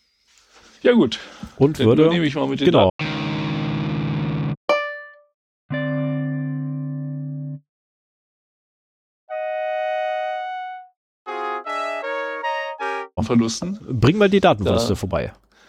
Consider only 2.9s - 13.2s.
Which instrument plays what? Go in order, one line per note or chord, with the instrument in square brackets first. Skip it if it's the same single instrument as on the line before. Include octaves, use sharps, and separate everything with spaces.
[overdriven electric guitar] C#2 D#3
[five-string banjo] D5
[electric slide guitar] D3 C4 D5
[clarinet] D#5 [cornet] F#5
[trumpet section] C4 F4 F#4 G#4
D4 G#4 D#5 E5
D#4 A#4 C#5
C#5 D#5 A#5
C#4 G4 A#4 G5 G#5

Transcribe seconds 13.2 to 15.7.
Datenverlusten. bring mal die Datenwürste Da- vorbei.